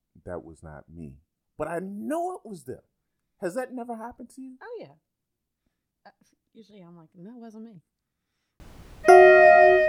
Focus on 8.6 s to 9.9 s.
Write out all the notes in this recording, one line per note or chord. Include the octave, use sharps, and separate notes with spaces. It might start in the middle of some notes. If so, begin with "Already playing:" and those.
F#4 D#5 F5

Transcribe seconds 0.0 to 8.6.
"That was not me," but I know it was them. Has that never happened to you? Oh yeah. Uh, usually I'm like, no, it wasn't me.